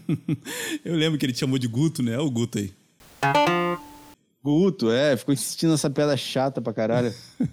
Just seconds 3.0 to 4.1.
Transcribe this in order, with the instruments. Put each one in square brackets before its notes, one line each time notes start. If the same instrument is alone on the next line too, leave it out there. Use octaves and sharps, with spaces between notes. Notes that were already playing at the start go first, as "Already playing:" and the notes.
[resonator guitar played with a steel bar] C#3
D4
F3